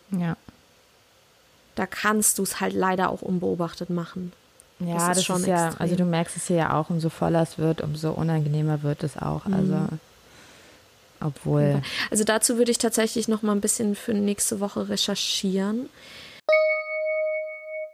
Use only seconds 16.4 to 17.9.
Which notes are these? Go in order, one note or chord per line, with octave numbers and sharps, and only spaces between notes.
D#5 C#7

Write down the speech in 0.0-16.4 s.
Ja. Da kannst du es halt leider auch unbeobachtet machen. Ja, Das das, ist schon ist ja, extrem. also du merkst es hier ja auch, umso voller es wird, umso unangenehmer wird es auch. Also, Mhm. Obwohl. Also dazu würde ich tatsächlich noch mal ein bisschen für nächste Woche recherchieren.